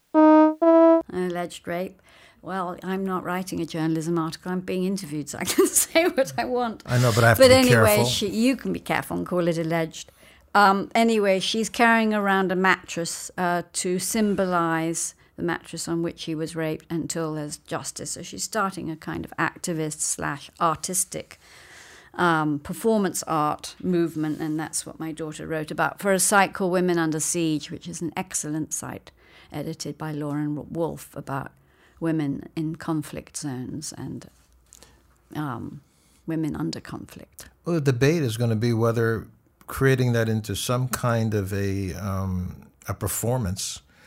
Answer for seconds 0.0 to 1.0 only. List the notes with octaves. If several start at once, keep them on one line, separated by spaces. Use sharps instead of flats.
D#4
E4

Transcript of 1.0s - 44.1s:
alleged rape. Well, I'm not writing a journalism article. I'm being interviewed, so I can say what I want. I know, but I have But to be anyway, careful. she, you can be careful and call it alleged. Um, anyway, she's carrying around a mattress uh, to symbolize the mattress on which he was raped until there's justice. So she's starting a kind of activist slash artistic um, performance art movement, and that's what my daughter wrote about for a site called Women Under Siege, which is an excellent site edited by Lauren Wolfe about women in conflict zones and um, women under conflict. Well, the debate is going to be whether creating that into some kind of a um, a performance